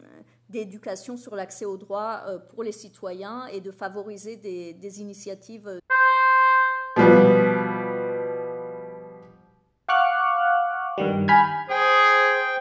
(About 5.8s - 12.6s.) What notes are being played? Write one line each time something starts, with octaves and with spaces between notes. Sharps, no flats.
C5
B2 F3 G3 B3
F5 F#5 C#6 D6 F6 F#6
G2 D#3 G3
G#5 B5 F6 G6 G#6
G#4 C5 G5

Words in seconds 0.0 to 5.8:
d'éducation sur l'accès aux droits euh, pour les citoyens et de favoriser des, initiatives euh,